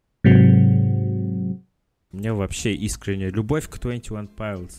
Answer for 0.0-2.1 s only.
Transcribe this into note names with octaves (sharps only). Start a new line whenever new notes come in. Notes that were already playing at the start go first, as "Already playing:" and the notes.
G#2 C3 F#3